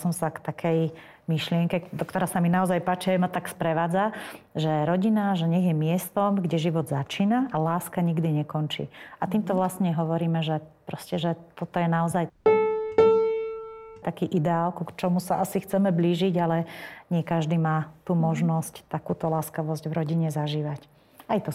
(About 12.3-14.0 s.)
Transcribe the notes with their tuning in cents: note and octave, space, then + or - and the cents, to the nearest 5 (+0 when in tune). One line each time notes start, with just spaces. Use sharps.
A4 -15
A4 +20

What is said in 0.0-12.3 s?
som sa k takej myšlienke, ktorá sa mi naozaj páči, ma tak sprevádza, že rodina, že nech je miestom, kde život začína a láska nikdy nekončí. A týmto mhm. vlastne hovoríme, že proste, že toto je naozaj